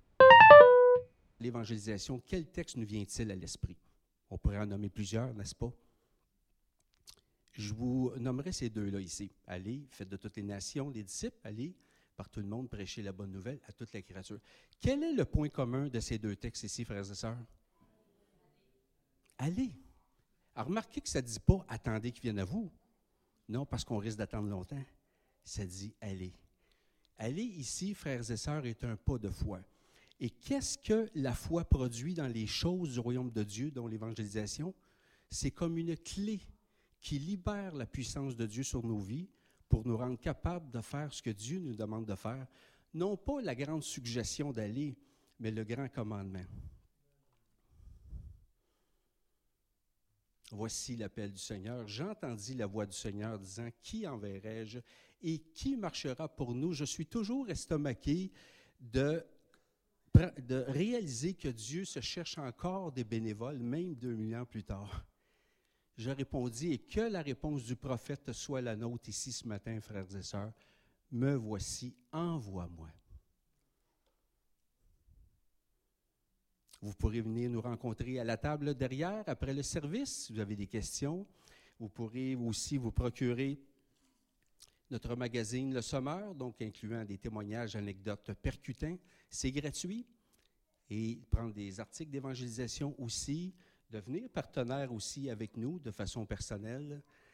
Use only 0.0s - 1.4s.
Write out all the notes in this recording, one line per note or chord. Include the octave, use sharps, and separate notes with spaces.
C5
A#5
A5
D5
B4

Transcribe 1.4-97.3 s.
l'évangélisation, quel texte nous vient-il à l'esprit? On pourrait en nommer plusieurs, n'est-ce pas? Je vous nommerai ces deux-là ici. Allez, faites de toutes les nations des disciples, allez, par tout le monde, prêcher la bonne nouvelle à toute la créature. Quel est le point commun de ces deux textes ici, frères et sœurs? allez. Alors, remarquez que ça ne dit pas attendez qu'ils viennent à vous. Non, parce qu'on risque d'attendre longtemps. Ça dit allez. Aller ici, frères et sœurs, est un pas de foi. Et qu'est-ce que la foi produit dans les choses du royaume de Dieu, dont l'évangélisation? C'est comme une clé qui libère la puissance de Dieu sur nos vies pour nous rendre capables de faire ce que Dieu nous demande de faire. Non pas la grande suggestion d'aller, mais le grand commandement. Voici l'appel du Seigneur. J'entendis la voix du Seigneur disant, Qui enverrai-je et qui marchera pour nous? Je suis toujours estomaqué de, réaliser que Dieu se cherche encore des bénévoles, même 2000 ans plus tard. Je répondis, et que la réponse du prophète soit la nôtre ici ce matin, frères et sœurs. Me voici, envoie-moi. Vous pourrez venir nous rencontrer à la table derrière après le service si vous avez des questions. Vous pourrez aussi vous procurer notre magazine Le Sommeur, donc incluant des témoignages, anecdotes percutants. C'est gratuit. Et prendre des articles d'évangélisation aussi, devenir partenaire aussi avec nous de façon personnelle